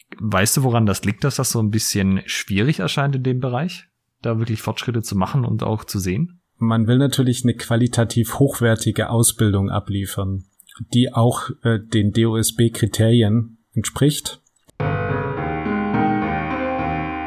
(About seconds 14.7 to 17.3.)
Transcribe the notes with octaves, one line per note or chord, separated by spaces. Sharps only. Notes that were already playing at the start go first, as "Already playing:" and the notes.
G1
C#3
D#2
G#3
D#3
D#2
C4
D#2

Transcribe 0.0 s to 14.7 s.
weißt du, woran das liegt, dass das so ein bisschen schwierig erscheint in dem Bereich? Da wirklich Fortschritte zu machen und auch zu sehen? man will natürlich eine qualitativ hochwertige Ausbildung abliefern, die auch äh, den DOSB-Kriterien entspricht.